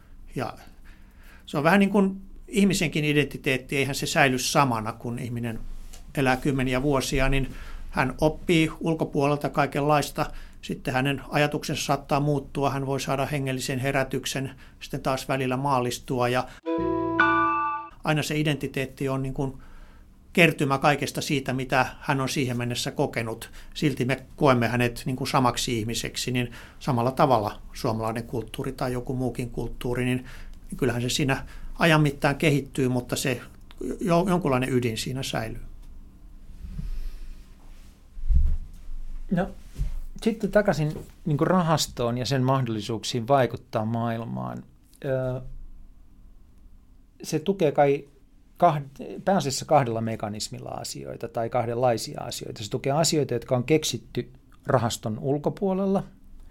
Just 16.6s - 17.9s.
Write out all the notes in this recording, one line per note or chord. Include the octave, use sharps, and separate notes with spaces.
E4 B4
A#1 F#4
A5 D6 F#6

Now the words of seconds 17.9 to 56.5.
aina se identiteetti on niin kuin kertymä kaikesta siitä, mitä hän on siihen mennessä kokenut. Silti me koemme hänet niin kuin samaksi ihmiseksi, niin samalla tavalla suomalainen kulttuuri tai joku muukin kulttuuri, niin, kyllähän se siinä ajan mittaan kehittyy, mutta se jonkunlainen ydin siinä säilyy. No, sitten takaisin niin rahastoon ja sen mahdollisuuksiin vaikuttaa maailmaan. Se tukee kai pääasiassa kahdella mekanismilla asioita tai kahdenlaisia asioita. Se tukee asioita, jotka on keksitty rahaston ulkopuolella,